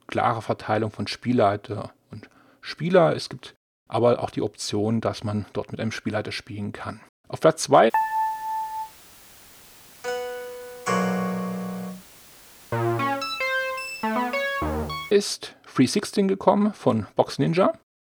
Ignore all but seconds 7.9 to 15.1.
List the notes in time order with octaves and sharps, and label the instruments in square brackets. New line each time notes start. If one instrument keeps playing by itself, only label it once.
[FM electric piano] A5
[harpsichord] B3 F#5
B1 A#2 F#3 F#5 C6 C#6
[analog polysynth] A#2
C#4
E6
C5
E7
A3
B3
C#5
D#2
C#6